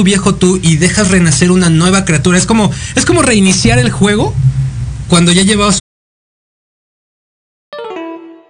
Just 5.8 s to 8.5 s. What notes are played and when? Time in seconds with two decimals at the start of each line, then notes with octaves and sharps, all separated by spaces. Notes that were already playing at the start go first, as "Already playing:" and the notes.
7.73 D5
7.79 A#4
7.84 A4
7.90 F#4
7.96 E4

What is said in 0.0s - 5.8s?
viejo tú y dejas renacer una nueva criatura. Es como, es como reiniciar el juego cuando ya llevabas